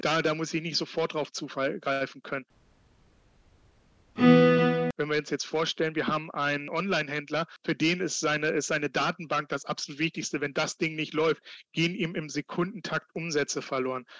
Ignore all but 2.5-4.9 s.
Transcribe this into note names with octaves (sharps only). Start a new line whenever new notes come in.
E3 B3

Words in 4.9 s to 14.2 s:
Wenn wir uns jetzt vorstellen, wir haben einen Online-Händler, für den ist seine, ist seine Datenbank das absolut Wichtigste. Wenn das Ding nicht läuft, gehen ihm im Sekundentakt Umsätze verloren.